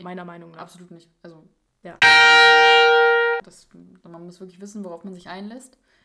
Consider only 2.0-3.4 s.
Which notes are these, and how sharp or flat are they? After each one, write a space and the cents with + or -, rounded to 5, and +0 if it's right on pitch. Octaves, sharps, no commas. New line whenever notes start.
A#4 +15 G5 +0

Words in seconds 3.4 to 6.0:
Das, man muss wirklich wissen, worauf man sich einlässt.